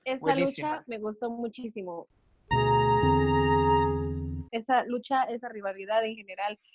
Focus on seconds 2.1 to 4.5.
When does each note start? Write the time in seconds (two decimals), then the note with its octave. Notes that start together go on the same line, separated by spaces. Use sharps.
2.51 D2 B2 A3 G#4 A#5
3.02 E2 D3 C4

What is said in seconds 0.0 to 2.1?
Esa buenísima. lucha me gustó muchísimo.